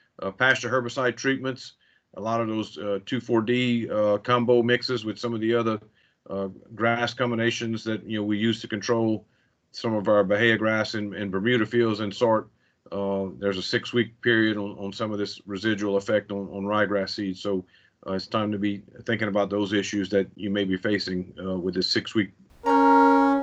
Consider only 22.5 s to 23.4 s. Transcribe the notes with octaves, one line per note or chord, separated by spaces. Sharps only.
C#4 A#4 A#5 G6